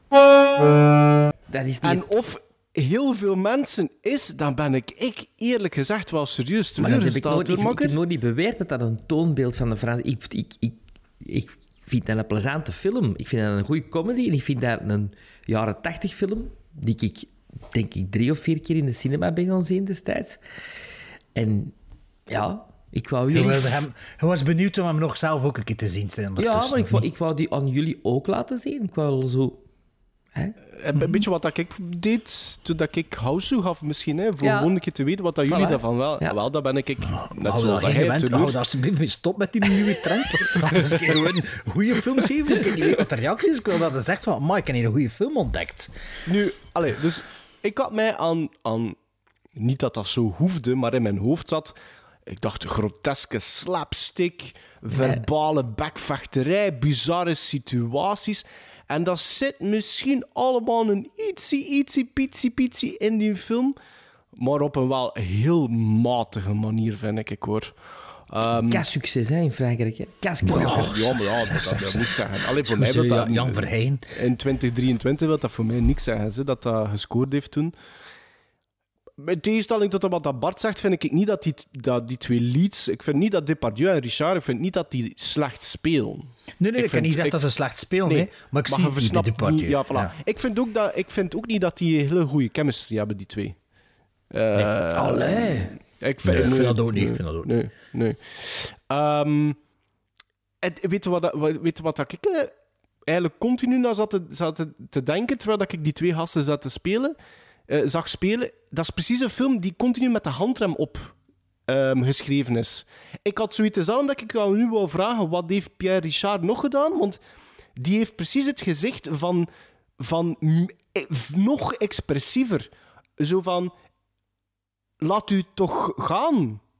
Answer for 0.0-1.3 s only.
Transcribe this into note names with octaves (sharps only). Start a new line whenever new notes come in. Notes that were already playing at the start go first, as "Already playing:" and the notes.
C#4
D3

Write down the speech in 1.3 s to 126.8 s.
dat is niet... en of heel veel mensen is, dan ben ik, ik eerlijk gezegd wel serieus Maar ik, ik, ik heb nooit niet beweerd dat dat een toonbeeld van de Frans... Ik, ik, ik, ik vind dat een plezante film. Ik vind dat een goede comedy. En ik vind dat een jaren tachtig film, die ik denk ik drie of vier keer in de cinema ben gaan zien destijds. En ja, ik wou jullie... wilde hem, je was benieuwd om hem nog zelf ook een keer te zien. Zijn Ja, maar ik wou, ik wou die aan jullie ook laten zien. Ik wou zo Hè? Een beetje wat dat ik deed toen dat ik House gaf misschien, hè, voor Ja. gewoon een keer te weten wat dat jullie Voilà. daarvan wel. Ja. Wel, dat ben ik, ik net zoals daar dat geen jij hou daar alsjeblieft mee stop met die nieuwe trend. Laat eens een goede films geven. Ik weet niet wat de reactie is. Ik wil dat je zegt van, maar ik heb hier een goede film ontdekt. Nu, allee, dus ik had mij aan, aan, niet dat dat zo hoefde, maar in mijn hoofd zat, ik dacht groteske slapstick, verbale bekvechterij, bizarre situaties. En dat zit misschien allemaal een ietsie, ietsie, pitsie, pitsie in die film, maar op een wel heel matige manier, vind ik, hoor. Ehm, Kas-succes hè, in Frankrijk. hè. Kas ja, maar ja, dat, dat, dat moet ik zeggen. Allee, voor mij wil dat... Jan Verheyen. In 2023 wil dat voor mij niks zeggen, ze, dat dat gescoord heeft toen. In tegenstelling tot wat dat Bart zegt, vind ik niet dat die, dat die twee leads... Ik vind niet dat Depardieu en Richard, ik vind niet dat die slecht spelen. Nee, nee, ik, Ik vind- niet ik- dat ze slecht spelen, Nee, maar ik maar zie Depardieu. niet- Ja, voilà. Ja. Ik, vind ook dat, ik vind ook niet dat die hele goede chemistry hebben, die twee. Eh, Allee. Ik Nee, ik vind nee, dat ook niet, ik nee, vind dat ook nee, nee. Ehm, en weet je wat, weet je wat dat ik eh, eigenlijk continu naar zat te, zat te, te denken, terwijl dat ik die twee gasten zat te spelen, eh, zag spelen? Dat is precies een film die continu met de handrem op ehm, geschreven is. Ik had zoiets daarom dat ik jou nu wou vragen, wat heeft Pierre Richard nog gedaan? Want die heeft precies het gezicht van, van eh, nog expressiever. Zo van, laat u toch gaan.